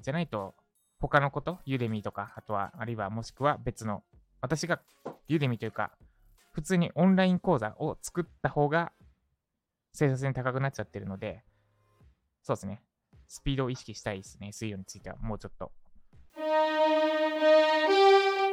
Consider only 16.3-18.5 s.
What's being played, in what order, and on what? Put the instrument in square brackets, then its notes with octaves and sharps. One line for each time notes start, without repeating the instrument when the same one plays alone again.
[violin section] D#4
D#4
G4